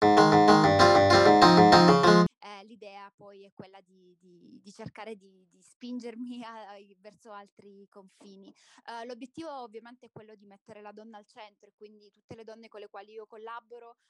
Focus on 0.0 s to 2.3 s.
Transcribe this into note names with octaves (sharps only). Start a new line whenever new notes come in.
G#2
D#3 G#3
G#2
D#3 G#3
G2
G3 C4 F4
G2
G3 C4 F4
G#2
F3 C4 D#4
G#2
F3 C4 D#4
C#3
F3 G#3